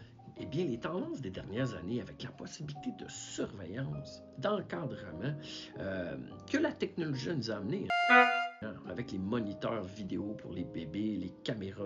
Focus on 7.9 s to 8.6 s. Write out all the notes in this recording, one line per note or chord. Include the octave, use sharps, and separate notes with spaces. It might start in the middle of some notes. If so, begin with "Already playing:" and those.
Already playing: F5
B3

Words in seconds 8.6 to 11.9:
hein, avec les moniteurs vidéo pour les bébés, les caméras